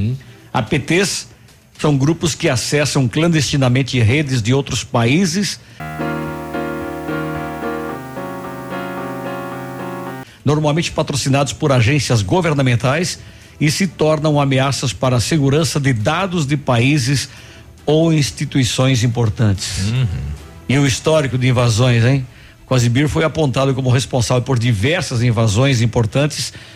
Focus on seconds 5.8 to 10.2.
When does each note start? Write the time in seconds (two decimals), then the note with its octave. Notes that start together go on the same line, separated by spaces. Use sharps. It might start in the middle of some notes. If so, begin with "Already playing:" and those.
Already playing: D#2
5.99 D#3 A#3 C#4 F4
6.26 D#2
6.54 D#3 A#3 C#4 F4
6.80 D#2
7.08 D#3 A#3 C#4 F4
7.35 D#2
7.62 D#3 A#3 C#4 F4
7.89 C3
8.16 F#3 C#4 F4
8.44 C3
8.70 F#3 C#4 F4
8.97 C3
9.25 F#3 C#4 F4
9.52 C3
9.79 F#3 C#4 F4
10.07 C3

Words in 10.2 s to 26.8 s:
normalmente patrocinados por agências governamentais e se tornam ameaças para a segurança de dados de países ou instituições importantes. E o histórico de invasões, hein? Cosibir foi apontado como responsável por diversas invasões importantes,